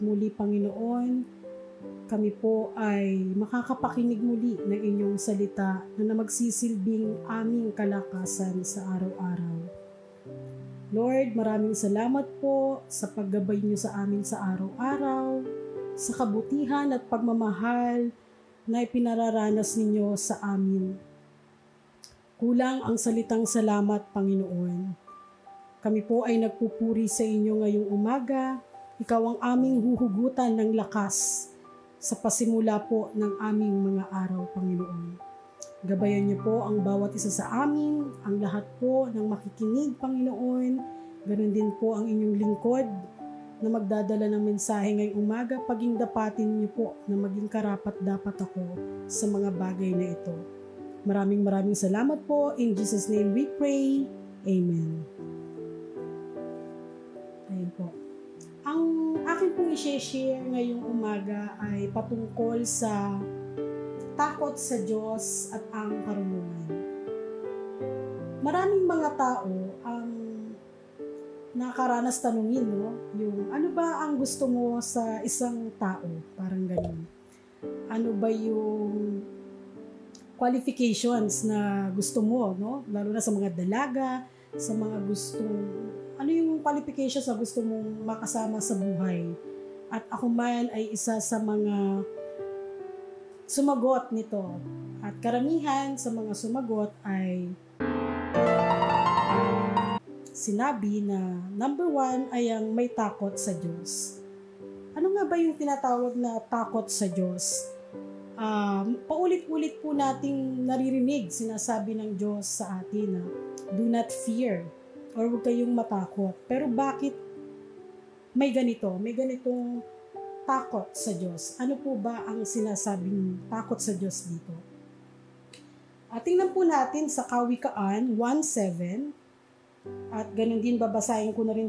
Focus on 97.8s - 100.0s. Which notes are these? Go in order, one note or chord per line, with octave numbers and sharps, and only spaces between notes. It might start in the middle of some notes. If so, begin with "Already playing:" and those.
Already playing: E2 D3 A3 C4
A#2 F3 A#3 D5
E5
A5
A#5
A#5
A5
A#5
C6
A#5
A2 G3 A#3 C6
A#5